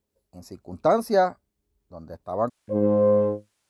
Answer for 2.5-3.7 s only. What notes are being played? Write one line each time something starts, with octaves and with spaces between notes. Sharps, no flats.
G#2 C5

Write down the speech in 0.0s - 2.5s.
en circunstancias donde estaban